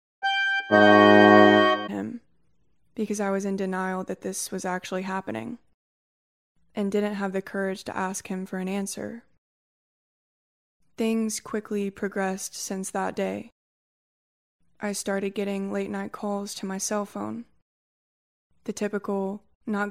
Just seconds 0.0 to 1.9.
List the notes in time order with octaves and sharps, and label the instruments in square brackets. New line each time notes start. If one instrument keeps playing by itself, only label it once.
[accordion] G5 G6
[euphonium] G#2 [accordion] F#4 D#5 G6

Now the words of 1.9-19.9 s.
him because I was in denial that this was actually happening and didn't have the courage to ask him for an answer. Things quickly progressed since that day. I started getting late night calls to my cell phone. The typical, not